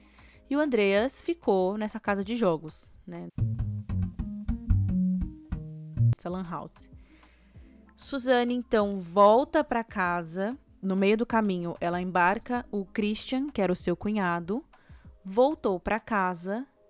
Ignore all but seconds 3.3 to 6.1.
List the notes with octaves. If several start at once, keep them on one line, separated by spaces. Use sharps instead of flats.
A2
G#2
F#2
F3
G#3
A#3
G2
F#3
D#4
D#3
A#2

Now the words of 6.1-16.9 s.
Nessa lan house. Suzane, então, volta para casa. No meio do caminho, ela embarca o Christian, que era o seu cunhado. Voltou para casa.